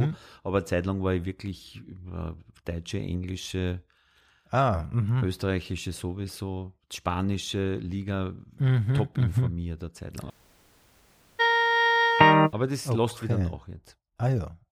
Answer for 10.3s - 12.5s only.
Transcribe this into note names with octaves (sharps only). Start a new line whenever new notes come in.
A#4
D#3 G3 A#5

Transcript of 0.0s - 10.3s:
mhm. aber zeitlang war ich wirklich über deutsche, englische, ah, mhm. österreichische sowieso, spanische Liga mhm, top informiert eine Zeit lang.